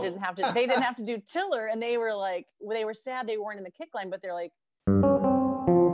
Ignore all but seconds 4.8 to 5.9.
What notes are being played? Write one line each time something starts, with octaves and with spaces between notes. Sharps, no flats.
G2
C#4
C4
F3